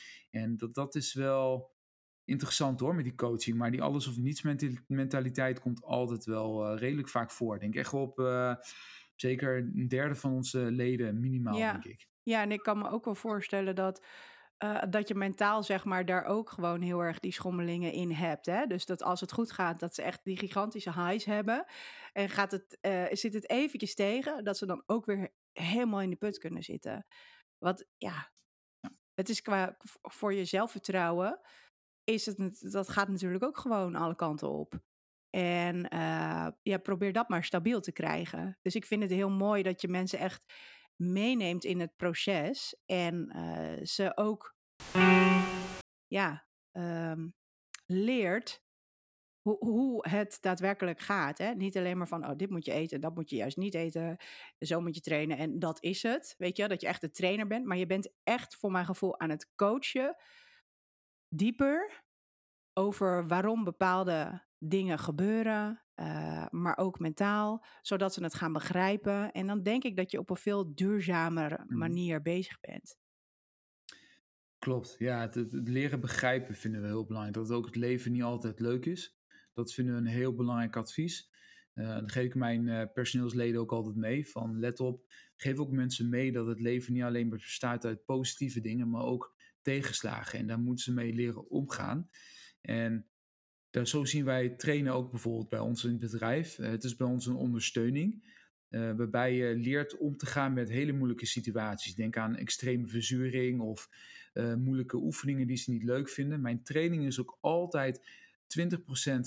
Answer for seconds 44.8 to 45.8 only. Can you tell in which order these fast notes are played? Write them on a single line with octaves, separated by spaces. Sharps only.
F#3 F#4 G4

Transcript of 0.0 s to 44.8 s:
En dat, dat is wel interessant hoor met die coaching. Maar die alles of niets mentaliteit komt altijd wel uh, redelijk vaak voor. Ik denk echt wel op uh, zeker een derde van onze leden minimaal, ja. denk ik. Ja, en ik kan me ook wel voorstellen dat uh, dat je mentaal zeg maar daar ook gewoon heel erg die schommelingen in hebt. Hè? Dus dat als het goed gaat, dat ze echt die gigantische highs hebben. En gaat het, uh, zit het eventjes tegen, dat ze dan ook weer helemaal in de put kunnen zitten. Wat ja, het is qua voor je zelfvertrouwen, is het, dat gaat natuurlijk ook gewoon alle kanten op. En uh, ja, probeer dat maar stabiel te krijgen. Dus ik vind het heel mooi dat je mensen echt meeneemt in het proces en uh, ze ook